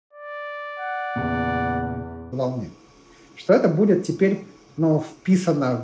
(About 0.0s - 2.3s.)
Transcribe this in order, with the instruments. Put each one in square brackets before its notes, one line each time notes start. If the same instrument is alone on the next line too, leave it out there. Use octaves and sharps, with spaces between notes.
[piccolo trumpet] D5
[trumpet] F#5
[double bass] E2 [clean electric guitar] A#2 C#3